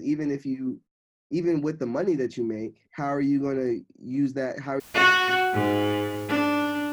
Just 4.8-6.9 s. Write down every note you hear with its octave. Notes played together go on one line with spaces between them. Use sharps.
F#4
G#2
D4